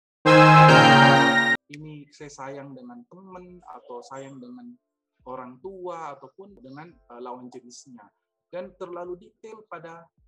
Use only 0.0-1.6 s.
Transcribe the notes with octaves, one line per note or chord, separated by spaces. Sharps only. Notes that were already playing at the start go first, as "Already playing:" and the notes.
D#3 C5 G#5 E6
A#2 C#3 G5 A#5 F6 G6
A#6